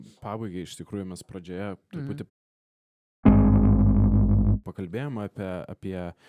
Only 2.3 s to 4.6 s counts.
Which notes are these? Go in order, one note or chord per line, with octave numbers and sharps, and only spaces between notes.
G#1 G2 G#3 C4